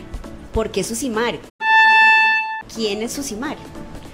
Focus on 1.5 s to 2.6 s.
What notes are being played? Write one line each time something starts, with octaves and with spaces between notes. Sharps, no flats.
A5